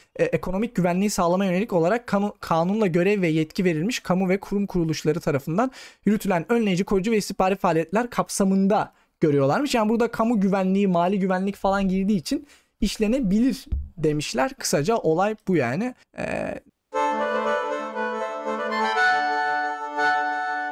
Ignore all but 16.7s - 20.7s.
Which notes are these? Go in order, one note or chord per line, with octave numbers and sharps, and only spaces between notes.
D4 A4 C5
A3
B4 D5
A3
C5
A4 B4 D5
D4
A4 C5
A3
A3 B4
A4
C5 E5
D4
A3 A4 C5
B4 D5
A3
A5 C6
A4 G5 B5
A4 F#5 A5
D4
A4
D4
A4
D4
A4 F#5 A5
D4
A4
D4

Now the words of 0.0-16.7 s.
e, ekonomik güvenliği sağlama yönelik olarak kanu, kanunla görev ve yetki verilmiş kamu ve kurum kuruluşları tarafından yürütülen önleyici, koruyucu ve istihbari faaliyetler kapsamında görüyorlarmış. Yani burada kamu güvenliği, mali güvenlik falan girdiği için işlenebilir demişler. Kısaca olay bu yani. E,